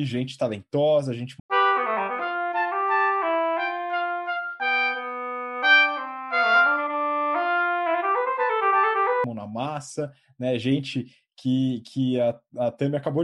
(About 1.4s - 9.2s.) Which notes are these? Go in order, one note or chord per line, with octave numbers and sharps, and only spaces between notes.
G4 B4
B3
A3
G3
B3
F4 F5
F4 A5
G4
A5
E4
F4 G5
F5
F5
B3 G5
B3
D4 G5
C4
B3 F5
A3
C4
D4
D4
D4
F4 F5
E4
F4
G4
B4
C5
B4 A5
A4
G4
G4 A5
A4
G4
B4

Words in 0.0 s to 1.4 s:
gente talentosa, gente